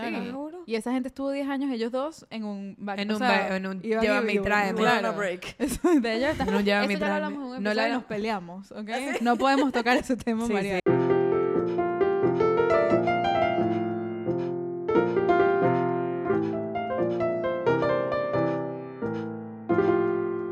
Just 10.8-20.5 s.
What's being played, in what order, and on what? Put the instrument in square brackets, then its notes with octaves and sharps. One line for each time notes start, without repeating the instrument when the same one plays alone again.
[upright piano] C3 F3 G4
G4
A4
A#2 F3 A4
F4
G4
C3 F3 G4
A4
A#4
E5
D5
A#2 F3 E5
F5
G5
E5
F5
A2 F3
C3 F3
A4
A#2 F3 A#4
G4
F4
G4
C3 F3 F4
F4
A2 E3 G4
E5
F5
C5
A#2 F3 D5
E5
C5
C3 E3 A#4
D5
C5
D5
C3 E3 D5
A2 E3 A#4
A2 F3 F4
G4
F4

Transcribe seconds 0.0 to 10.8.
Claro. Juro. Y esa gente estuvo 10 años, ellos dos, en un... back- En un sea, en un llévame y tráeme. Claro. break. Eso de ellos está... Un llévame y Eso ya lo tráeme. hablamos en un No la- nos peleamos, ¿ok? No podemos tocar ese tema, Sí, sí, María.